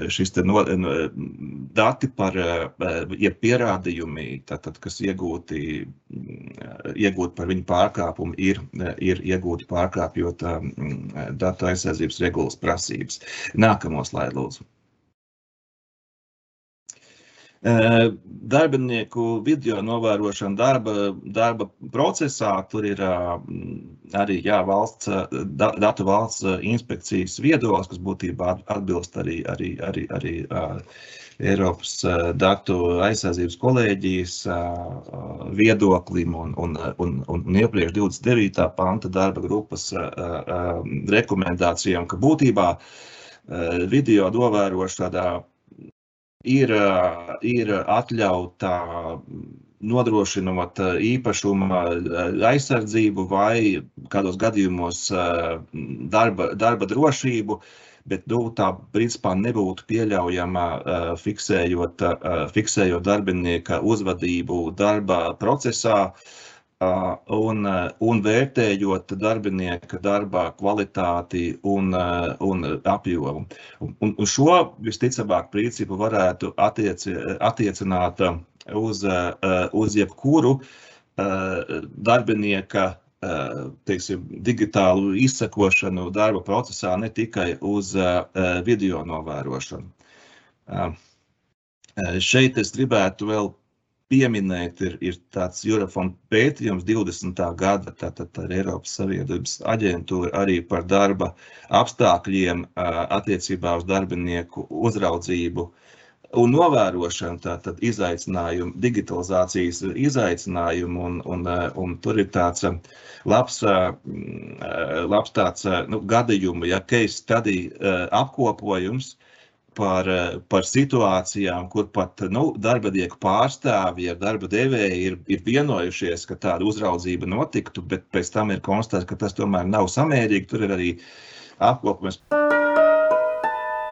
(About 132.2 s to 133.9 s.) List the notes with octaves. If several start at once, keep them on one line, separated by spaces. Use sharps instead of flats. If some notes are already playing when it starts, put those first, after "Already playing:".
D4
A#4
D#5
B4
A5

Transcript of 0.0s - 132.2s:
šis no, dati par ja pierādījumi, tad, tad, kas iegūti, iegūti par viņu pārkāpumu, ir, ir iegūti pārkāpjot datu aizsardzības regulas prasības. Nākamo slaidu lūdzu. Darbinieku video novērošana darba, darba procesā, tur ir arī jā, valsts, datu valsts inspekcijas viedoklis, kas būtībā atbilst arī, arī, arī, arī Eiropas datu aizsardzības kolēģijas viedoklim un, un, un, un iepriekš 29. panta darba grupas rekomendācijām, ka būtībā video novērošanā ir, ir atļauta nodrošinot īpašuma aizsardzību vai kādos gadījumos darba, darba drošību, bet nu, tā principā nebūtu pieļaujama fiksējot, fiksējot darbinieka uzvedību darba procesā un, un vērtējot darbinieka darbā kvalitāti un, un apjomu. Un, un šo visticamāk principu varētu attieci, attiecināt uz, uz jebkuru darbinieka teiksim, digitālu izsekošanu darba procesā, ne tikai uz video novērošanu. Šeit es gribētu vēl pieminēt, ir, ir tāds Eurofond pētījums 20. gada, tātad ar Eiropas Savienības aģentūru arī par darba apstākļiem attiecībā uz darbinieku uzraudzību un novērošanu, tātad izaicinājumu, digitalizācijas izaicinājumu, un, un, un tur ir tāds labs, labs tāds, nu, gadījumu, ja case study apkopojums, par, par situācijām, kur pat nu, darbinieku pārstāvji ar darba devēju ir, ir vienojušies, ka tāda uzraudzība notiktu, bet pēc tam ir konstatēts, ka tas tomēr nav samērīgi. Tur ir arī apkopojums